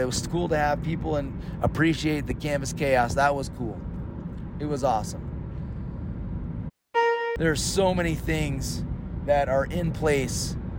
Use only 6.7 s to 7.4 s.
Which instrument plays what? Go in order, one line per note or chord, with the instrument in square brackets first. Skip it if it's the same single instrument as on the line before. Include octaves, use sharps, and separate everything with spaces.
[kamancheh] A#4